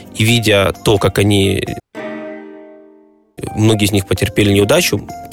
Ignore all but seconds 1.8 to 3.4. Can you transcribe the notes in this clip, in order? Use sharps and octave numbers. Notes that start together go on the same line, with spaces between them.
A3 D#4 G4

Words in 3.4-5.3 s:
многие из них потерпели неудачу,